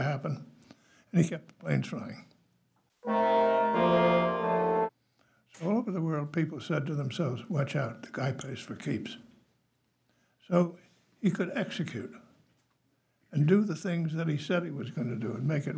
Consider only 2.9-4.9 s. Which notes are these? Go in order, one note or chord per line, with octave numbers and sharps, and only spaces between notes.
C3 D#3 A3 A#4
D2 C3 F3 A#3 F4
D#2 D3 F3 A3 A4